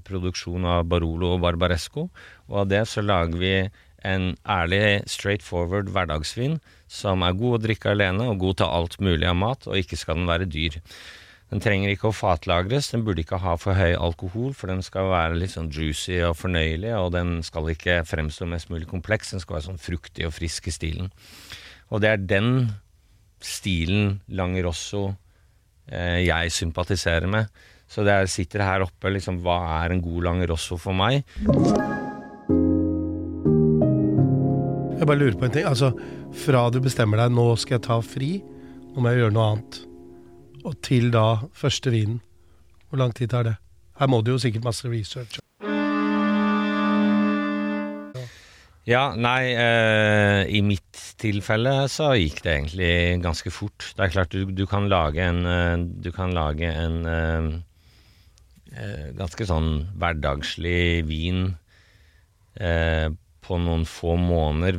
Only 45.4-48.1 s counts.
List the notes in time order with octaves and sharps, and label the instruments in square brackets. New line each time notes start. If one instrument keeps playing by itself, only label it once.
[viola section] G#3 D4